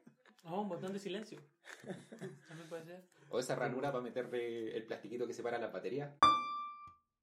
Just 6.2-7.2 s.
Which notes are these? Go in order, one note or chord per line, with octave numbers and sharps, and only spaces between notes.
D6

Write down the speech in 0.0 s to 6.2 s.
Oh, un botón de silencio. También puede ser. O esa ranura para meterle el plastiquito que separa la batería.